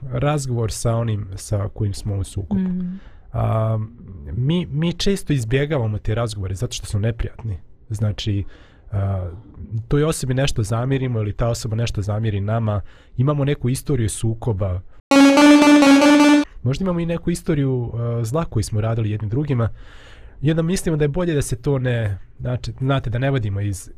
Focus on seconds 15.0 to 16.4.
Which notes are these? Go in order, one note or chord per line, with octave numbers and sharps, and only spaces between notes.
C#4
D4
D4
C#4
D4
D4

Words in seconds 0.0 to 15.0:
Razgovor sa onim sa kojim smo u sukobu. Mm a, mi, mi često izbjegavamo te razgovore zato što su neprijatni. Znači, a, toj osobi nešto zamirimo ili ta osoba nešto zamiri nama, imamo neku istoriju sukoba,